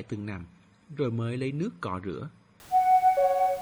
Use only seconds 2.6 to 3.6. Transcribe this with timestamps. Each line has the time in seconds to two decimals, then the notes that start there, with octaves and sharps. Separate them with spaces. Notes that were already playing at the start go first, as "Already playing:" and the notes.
2.71 F#5
3.17 C#5